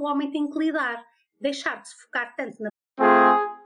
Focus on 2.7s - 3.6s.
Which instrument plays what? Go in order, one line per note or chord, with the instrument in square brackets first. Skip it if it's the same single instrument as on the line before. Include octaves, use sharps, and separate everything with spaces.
[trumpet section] A3 C4 F4 G#4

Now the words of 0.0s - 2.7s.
homem tem que lidar. Deixar de se focar tanto na